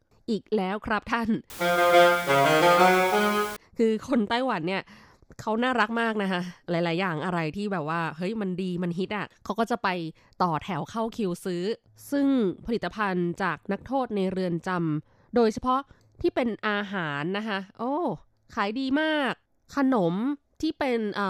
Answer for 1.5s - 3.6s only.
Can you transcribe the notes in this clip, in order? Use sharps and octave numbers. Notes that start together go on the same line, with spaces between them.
F3
F3
F3
C#3
D#3
F3
F#3
G#3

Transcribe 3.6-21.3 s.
คือคนไต้หวันเนี่ยเขาน่ารักมากนะคะ หลาย ๆ อย่างอะไรที่แบบว่า เฮ้ย มันดี มันฮิตอะ เขาก็จะไปต่อแถวเข้าคิวซื้อซึ่งผลิตภัณฑ์จากนักโทษในเรือนจำ โดยเฉพาะที่เป็นอาหารนะคะ โอ้ขายดีมากขนมที่เป็น